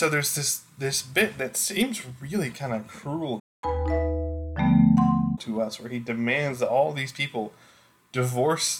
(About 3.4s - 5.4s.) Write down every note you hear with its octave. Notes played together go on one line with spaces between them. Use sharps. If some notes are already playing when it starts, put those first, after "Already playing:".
D#2 B4 G#5 B5
D#4 B4 E5
D3 F3 G3 A3 B3
F#5 C6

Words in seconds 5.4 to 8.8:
to us, where he demands that all these people divorce